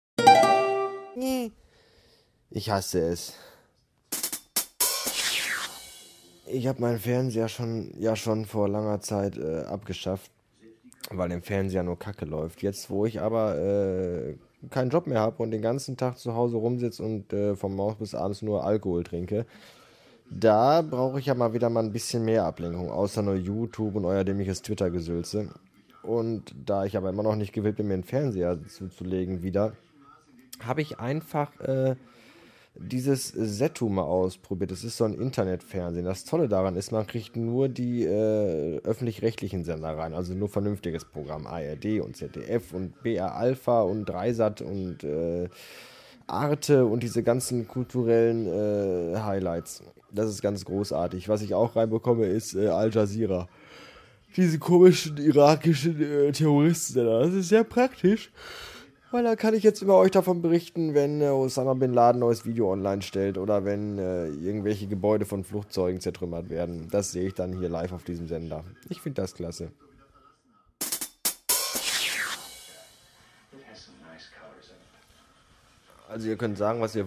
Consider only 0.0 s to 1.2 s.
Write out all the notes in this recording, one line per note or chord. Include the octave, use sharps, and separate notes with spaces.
A#4
G5
E5
G4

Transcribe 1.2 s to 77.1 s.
Ich hasse es. Ich habe meinen Fernseher schon, ja schon vor langer Zeit äh, abgeschafft, weil im Fernseher nur Kacke läuft. Jetzt, wo ich aber äh, keinen Job mehr habe und den ganzen Tag zu Hause rumsitze und äh, vom Maus bis abends nur Alkohol trinke, da brauche ich ja mal wieder mal ein bisschen mehr Ablenkung, außer nur YouTube und euer dämliches Twitter-Gesülze. Und da ich aber immer noch nicht gewillt bin, mir einen Fernseher zuzulegen wieder, habe ich einfach äh, dieses Setu mal ausprobiert. Das ist so ein Internetfernsehen. Das Tolle daran ist, man kriegt nur die äh, öffentlich-rechtlichen Sender rein, also nur vernünftiges Programm. ARD und ZDF und BR Alpha und Dreisat und äh, Arte und diese ganzen kulturellen äh, Highlights. Das ist ganz großartig. Was ich auch reinbekomme, ist äh, Al Jazeera. Diese komischen irakischen äh, Terroristen. Das ist sehr praktisch. Weil da kann ich jetzt immer euch davon berichten, wenn äh, Osama Bin Laden neues Video online stellt oder wenn äh, irgendwelche Gebäude von Flugzeugen zertrümmert werden. Das sehe ich dann hier live auf diesem Sender. Ich finde das klasse. Also ihr könnt sagen, was ihr